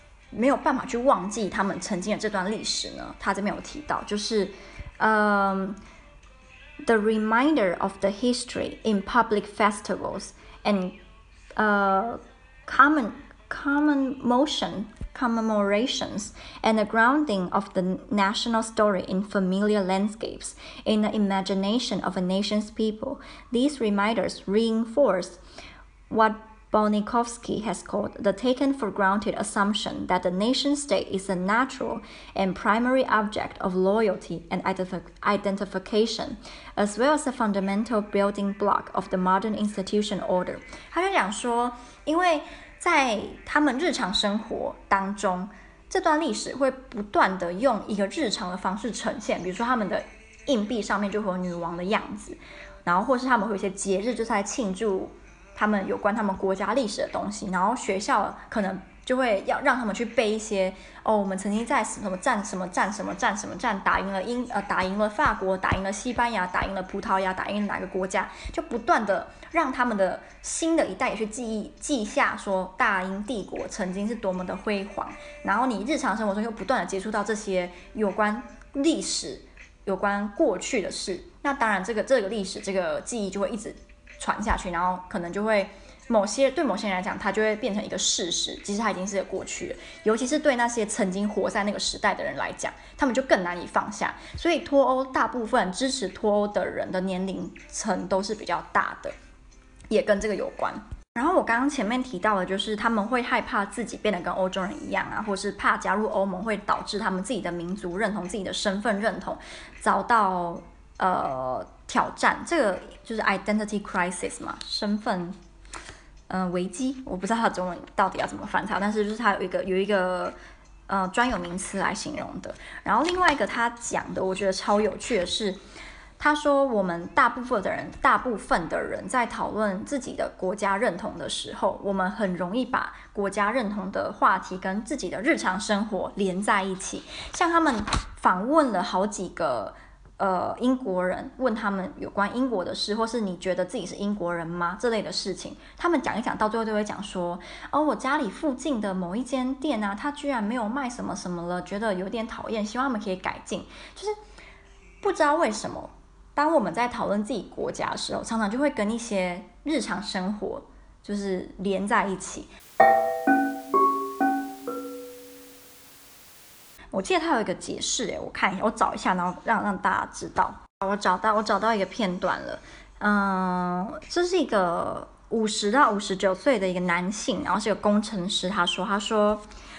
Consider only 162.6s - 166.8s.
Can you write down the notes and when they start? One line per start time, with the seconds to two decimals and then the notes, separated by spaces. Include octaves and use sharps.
162.80 B4 E5 G5
163.27 C#4
163.74 G4
164.21 C#4
164.67 B4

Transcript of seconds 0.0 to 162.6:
没有办法去忘记他们曾经的这段历史呢？他这边有提到，就是，嗯，the reminder of the history in public festivals and，呃，common common motion。commemorations, and the grounding of the national story in familiar landscapes in the imagination of a nation's people. These reminders reinforce what Bolnikovsky has called the taken for granted assumption that the nation state is a natural and primary object of loyalty and identif identification, as well as a fundamental building block of the modern institution order. 他就讲说，因为在他们日常生活当中，这段历史会不断的用一个日常的方式呈现，比如说他们的硬币上面就会有女王的样子，然后或是他们会有一些节日，就是在庆祝他们有关他们国家历史的东西，然后学校可能。就会要让他们去背一些哦，我们曾经在什么战什么战什么战什么战打赢了英呃打赢了法国，打赢了西班牙，打赢了葡萄牙，打赢了哪个国家？就不断的让他们的新的一代也去记忆记下说大英帝国曾经是多么的辉煌。然后你日常生活中又不断的接触到这些有关历史、有关过去的事，那当然这个这个历史这个记忆就会一直传下去，然后可能就会。某些对某些人来讲，它就会变成一个事实，其实它已经是个过去了。尤其是对那些曾经活在那个时代的人来讲，他们就更难以放下。所以脱欧大部分支持脱欧的人的年龄层都是比较大的，也跟这个有关。然后我刚刚前面提到的，就是他们会害怕自己变得跟欧洲人一样啊，或是怕加入欧盟会导致他们自己的民族认同、自己的身份认同遭到呃挑战。这个就是 identity crisis 嘛，身份。嗯、呃，危机我不知道它中文到底要怎么翻译，但是就是它有一个有一个呃专有名词来形容的。然后另外一个他讲的，我觉得超有趣的是，他说，我们大部分的人，大部分的人在讨论自己的国家认同的时候，我们很容易把国家认同的话题跟自己的日常生活连在一起。像他们访问了好几个。呃，英国人问他们有关英国的事，或是你觉得自己是英国人吗？这类的事情，他们讲一讲，到最后就会讲说，哦，我家里附近的某一间店啊，他居然没有卖什么什么了，觉得有点讨厌，希望他们可以改进。就是不知道为什么，当我们在讨论自己国家的时候，常常就会跟一些日常生活就是连在一起。